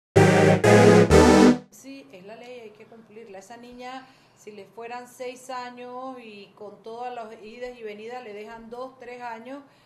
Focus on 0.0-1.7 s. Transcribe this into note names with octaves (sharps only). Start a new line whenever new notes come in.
G#2 D#3 F#3 G4
A2 F3 G#3 B3 G#4
D#2 D#3 G3 B3 A4